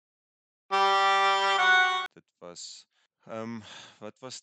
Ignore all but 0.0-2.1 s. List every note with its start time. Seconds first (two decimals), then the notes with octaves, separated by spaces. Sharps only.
0.73 G3 G4
1.58 F#4 F#5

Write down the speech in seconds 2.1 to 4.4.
dit was Ehm um, wat was